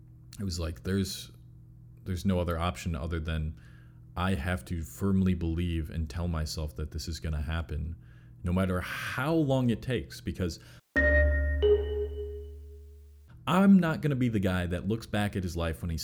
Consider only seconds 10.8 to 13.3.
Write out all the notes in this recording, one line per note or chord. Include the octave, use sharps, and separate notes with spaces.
D2 A#6
G#4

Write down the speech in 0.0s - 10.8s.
it was like there's there's no other option other than I have to firmly believe and tell myself that this is going to happen no matter how long it takes because